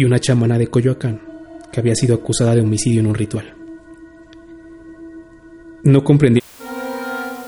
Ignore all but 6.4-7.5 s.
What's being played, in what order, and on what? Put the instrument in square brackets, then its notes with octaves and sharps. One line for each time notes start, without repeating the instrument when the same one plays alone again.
[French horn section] B3 C4 [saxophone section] A#4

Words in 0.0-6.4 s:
una chamana de Coyoacán que había sido acusada de homicidio en un ritual. No comprendí